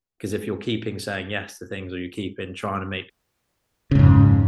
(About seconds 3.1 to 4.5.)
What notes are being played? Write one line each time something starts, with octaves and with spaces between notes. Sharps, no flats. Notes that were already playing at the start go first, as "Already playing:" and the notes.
F2 G#2 C#3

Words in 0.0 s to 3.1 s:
Because if you're keeping saying yes to things, or you keep in trying to make